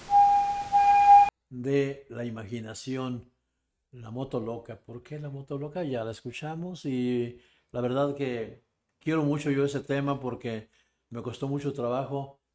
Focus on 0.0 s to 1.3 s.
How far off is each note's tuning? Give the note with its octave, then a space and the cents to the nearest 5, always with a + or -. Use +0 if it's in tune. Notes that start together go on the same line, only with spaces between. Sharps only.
G#5 -45
G#5 -45